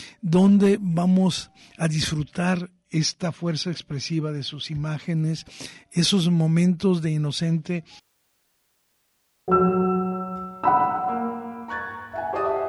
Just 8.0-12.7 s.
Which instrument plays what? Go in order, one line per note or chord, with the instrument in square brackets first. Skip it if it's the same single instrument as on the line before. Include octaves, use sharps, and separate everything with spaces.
[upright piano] F#3 E6
[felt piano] F#5 B5 E6
A#3
A#5 C#6 F#6 G#6 A6
E5 F#5 G#5
G4 C5 D5 D#5 A5 D#6
E5